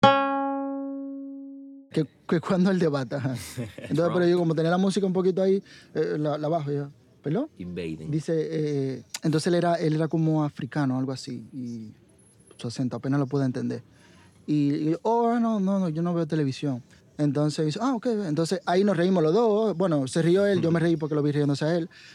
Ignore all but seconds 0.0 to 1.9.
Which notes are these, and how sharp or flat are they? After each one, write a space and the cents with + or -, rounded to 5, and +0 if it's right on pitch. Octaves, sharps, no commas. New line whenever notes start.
C#4 -15